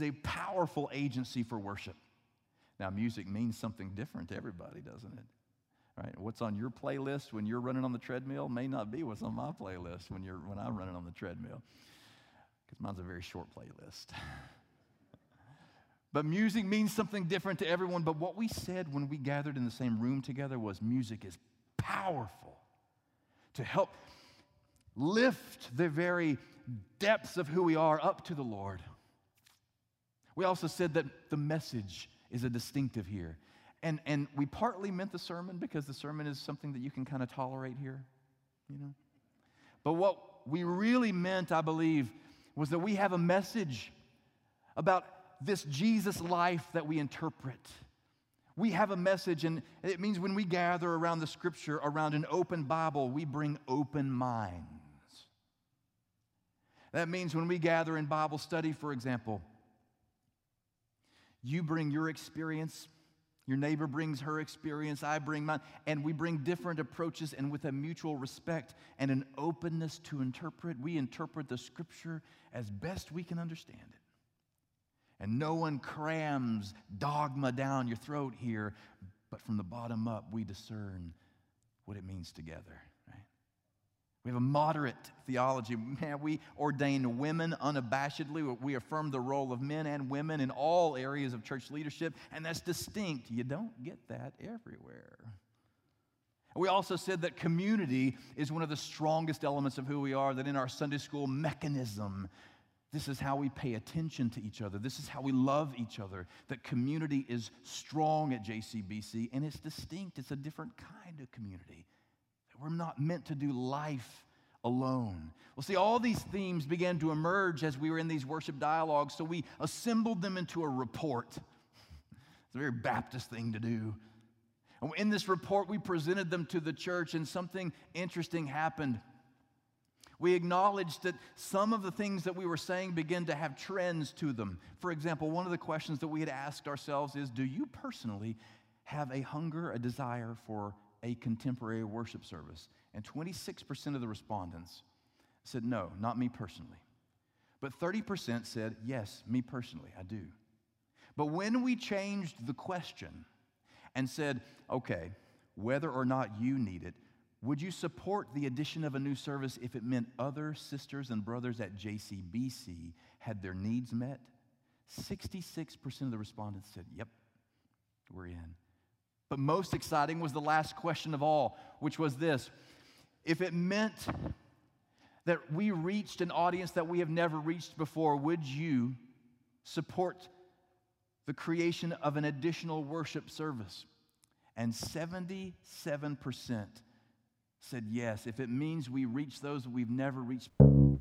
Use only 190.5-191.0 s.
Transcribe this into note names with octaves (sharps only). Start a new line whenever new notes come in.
C#2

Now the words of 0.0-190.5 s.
a powerful agency for worship. Now, music means something different to everybody, doesn't it? Right? What's on your playlist when you're running on the treadmill may not be what's on my playlist when, you're, when I'm running on the treadmill because mine's a very short playlist. but music means something different to everyone. But what we said when we gathered in the same room together was music is powerful to help lift the very depths of who we are up to the Lord. We also said that the message is a distinctive here. And, and we partly meant the sermon because the sermon is something that you can kind of tolerate here, you know. But what we really meant, I believe, was that we have a message about this Jesus life that we interpret. We have a message, and it means when we gather around the scripture, around an open Bible, we bring open minds. That means when we gather in Bible study, for example, you bring your experience, your neighbor brings her experience, I bring mine, and we bring different approaches, and with a mutual respect and an openness to interpret, we interpret the scripture as best we can understand it. And no one crams dogma down your throat here, but from the bottom up, we discern what it means together. We have a moderate theology. Man, we ordain women unabashedly. We affirm the role of men and women in all areas of church leadership, and that's distinct. You don't get that everywhere. We also said that community is one of the strongest elements of who we are, that in our Sunday school mechanism, this is how we pay attention to each other. This is how we love each other. That community is strong at JCBC and it's distinct. It's a different kind of community. We're not meant to do life alone. Well, see, all these themes began to emerge as we were in these worship dialogues, so we assembled them into a report. It's a very Baptist thing to do. And in this report, we presented them to the church, and something interesting happened. We acknowledged that some of the things that we were saying began to have trends to them. For example, one of the questions that we had asked ourselves is Do you personally have a hunger, a desire for a contemporary worship service? And 26% of the respondents said, no, not me personally. But 30% said, yes, me personally, I do. But when we changed the question and said, okay, whether or not you need it, would you support the addition of a new service if it meant other sisters and brothers at JCBC had their needs met? 66% of the respondents said, yep, we're in. But most exciting was the last question of all, which was this If it meant that we reached an audience that we have never reached before, would you support the creation of an additional worship service? And 77% said yes. If it means we reach those we've never reached